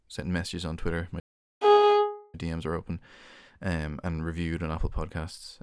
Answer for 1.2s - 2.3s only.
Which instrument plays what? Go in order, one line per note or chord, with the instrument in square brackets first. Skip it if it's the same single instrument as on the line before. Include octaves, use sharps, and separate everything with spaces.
[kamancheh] G#4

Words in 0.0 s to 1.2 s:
sent messages on Twitter. My